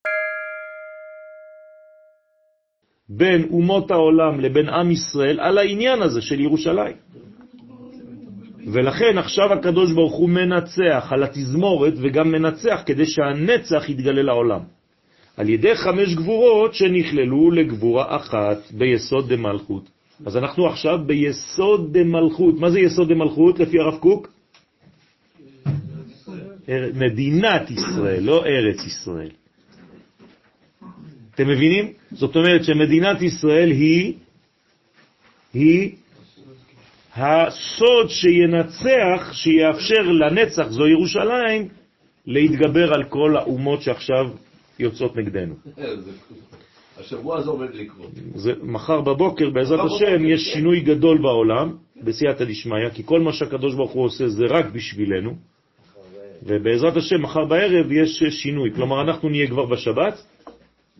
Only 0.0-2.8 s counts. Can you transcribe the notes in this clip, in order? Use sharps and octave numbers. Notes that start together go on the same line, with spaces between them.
D#5 F6 G#6 C7 D7